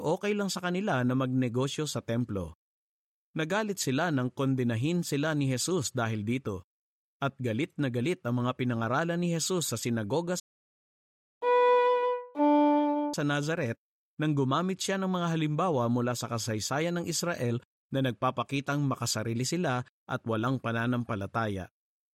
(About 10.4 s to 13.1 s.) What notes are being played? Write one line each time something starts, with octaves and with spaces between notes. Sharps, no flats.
B4
D4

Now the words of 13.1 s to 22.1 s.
sa Nazaret nang gumamit siya ng mga halimbawa mula sa kasaysayan ng Israel na nagpapakitang makasarili sila at walang pananampalataya.